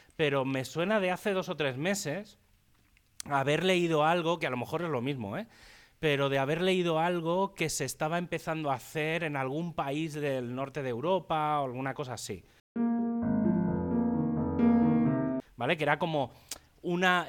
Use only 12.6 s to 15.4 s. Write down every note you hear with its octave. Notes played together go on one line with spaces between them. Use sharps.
A#3
A#3
G#1
F3
F1
A#3
D#3
F1
A#3
D#3
C3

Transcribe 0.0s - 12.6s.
pero me suena de hace dos o tres meses haber leído algo, que a lo mejor es lo mismo, ¿eh? Pero de haber leído algo que se estaba empezando a hacer en algún país del norte de Europa o alguna cosa así,